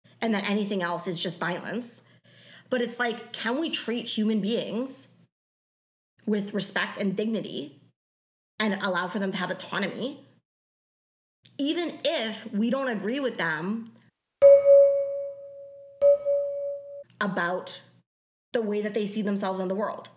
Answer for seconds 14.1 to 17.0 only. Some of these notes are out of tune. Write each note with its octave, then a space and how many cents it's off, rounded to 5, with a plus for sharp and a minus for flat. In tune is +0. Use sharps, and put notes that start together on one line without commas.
C#5 +15
C#5 +35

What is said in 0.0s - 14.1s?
And that anything else is just violence. But it's like, can we treat human beings with respect and dignity and allow for them to have autonomy, even if we don't agree with them